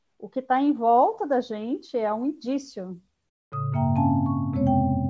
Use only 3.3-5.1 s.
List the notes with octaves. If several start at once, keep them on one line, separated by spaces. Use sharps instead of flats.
A2 C#3 D#6
G2 C#3 A#3 E5 G5 A#5
C4 C#4 F5 G#5 A5
C#6
F2 C3 G#3 B3 C4 C#5
G5